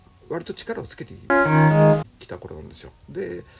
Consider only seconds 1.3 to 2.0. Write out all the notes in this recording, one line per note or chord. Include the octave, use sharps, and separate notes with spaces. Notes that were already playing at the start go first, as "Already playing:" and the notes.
Already playing: C#4 F4
D#3
G#3